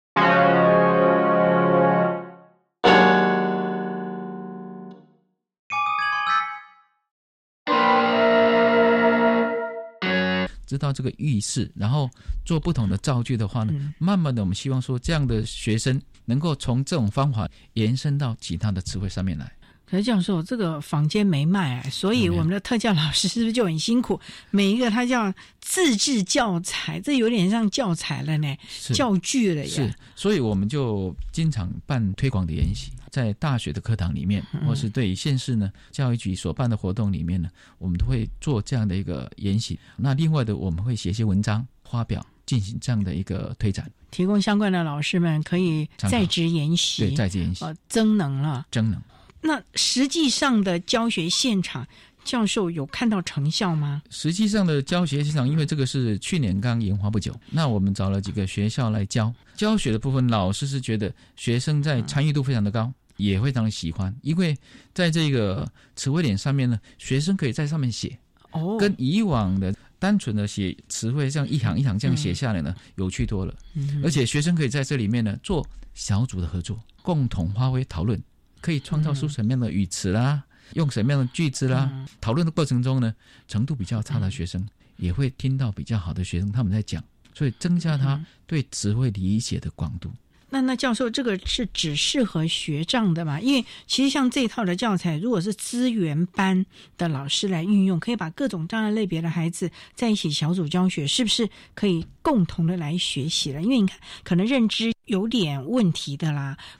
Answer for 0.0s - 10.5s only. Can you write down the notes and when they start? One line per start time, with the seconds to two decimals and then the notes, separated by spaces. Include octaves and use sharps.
0.16 C#3 F3 G#3 C#4 F#4
2.84 D#2 F#3 G#3 C#4 D4 C#5
5.70 G#5 D6 C#7 D#7
5.86 D#6
5.99 G#6 D#7 F#7
6.12 G#5 C6
6.27 E6 G6 A6 B6 C#7
7.68 A#3 D4 B4 G5 C6
8.11 A#4 E5
10.03 F#3 C#4